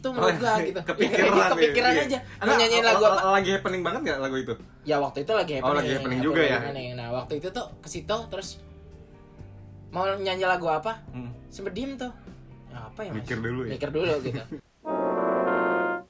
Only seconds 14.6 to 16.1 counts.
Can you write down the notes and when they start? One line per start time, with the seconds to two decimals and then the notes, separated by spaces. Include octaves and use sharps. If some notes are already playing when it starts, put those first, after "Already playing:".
14.85 C2 A#2 F#3 A3 C4 C#4 D#4
15.14 D4 E4
15.42 D#4 F4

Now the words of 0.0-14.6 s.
itu menurut gue gitu Oh, kepikiran, Ya, kepikiran iya. aja mau nyanyiin lagu apa Lagi happening banget gak lagu itu? ya waktu itu lagi happening Oh, lagi happening Aku juga ya? happening. nah waktu itu tuh ke situ terus mau nyanyi lagu apa Hmm. sempet diem tuh ya, apa ya mas? Mikir dulu ya? mikir dulu gitu